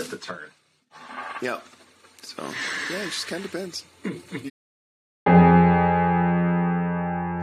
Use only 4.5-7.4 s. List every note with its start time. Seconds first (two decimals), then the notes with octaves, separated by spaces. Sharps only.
5.26 F2 G#4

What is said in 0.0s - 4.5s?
at the turn. yeah. So yeah, it just kind of depends. You